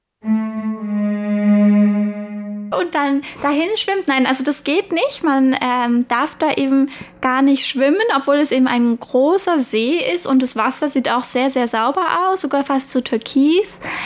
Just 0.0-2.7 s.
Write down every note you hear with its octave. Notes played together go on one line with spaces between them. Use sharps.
A3
G#3